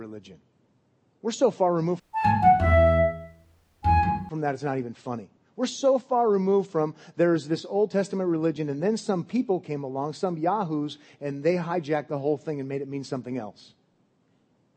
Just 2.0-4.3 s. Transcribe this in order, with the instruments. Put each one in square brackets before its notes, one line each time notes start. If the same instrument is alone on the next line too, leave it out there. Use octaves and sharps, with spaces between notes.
[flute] A5
[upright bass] G#2 [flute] G#5
[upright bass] F#2 [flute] F#5
[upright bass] E2 [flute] E5
[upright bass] E2 [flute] G#5
[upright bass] F#2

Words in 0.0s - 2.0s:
religion. We're so far removed